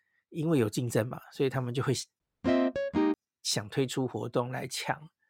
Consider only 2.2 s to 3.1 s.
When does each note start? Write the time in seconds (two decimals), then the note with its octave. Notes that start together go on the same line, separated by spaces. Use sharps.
2.44 A#3 C4 F4 D#5 E5
2.76 C#5
2.94 G#3 A#3 D#4 G4